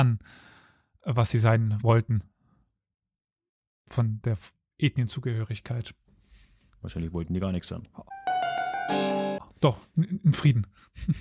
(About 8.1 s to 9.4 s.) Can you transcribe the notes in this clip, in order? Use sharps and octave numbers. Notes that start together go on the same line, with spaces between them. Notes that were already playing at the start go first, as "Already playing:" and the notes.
Already playing: G5
F#5
F5
F#5
G5
D3 G3 C4 G#5
G#5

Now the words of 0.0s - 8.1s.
an, was sie sein wollten. Von der Ethnienzugehörigkeit. Wahrscheinlich wollten die gar nichts sein.